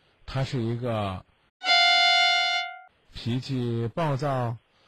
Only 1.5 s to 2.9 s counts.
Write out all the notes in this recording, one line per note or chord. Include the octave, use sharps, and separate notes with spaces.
F5 F#5